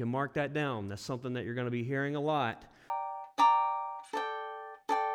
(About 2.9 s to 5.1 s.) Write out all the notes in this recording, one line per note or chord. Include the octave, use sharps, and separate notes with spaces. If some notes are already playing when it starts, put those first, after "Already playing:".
Already playing: D5 G5 A#5 D6
D5 G5 A#5 D6
A4 D5 G5
A4 D5 G5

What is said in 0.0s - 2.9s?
can mark that down. That's something that you're going to be hearing a lot